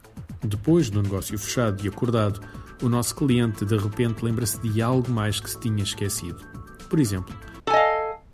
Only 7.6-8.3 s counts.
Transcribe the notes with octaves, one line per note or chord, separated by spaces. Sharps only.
A4 D#5 F5 G#5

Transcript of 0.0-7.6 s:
Depois do negócio fechado e acordado, o nosso cliente de repente lembra-se de algo mais que se tinha esquecido. Por exemplo,